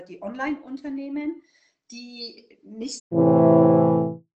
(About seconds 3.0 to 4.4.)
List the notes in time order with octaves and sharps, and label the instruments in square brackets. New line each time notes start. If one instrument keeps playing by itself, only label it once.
[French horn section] A2 C3 E3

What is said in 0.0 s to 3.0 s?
die Online-Unternehmen, die nicht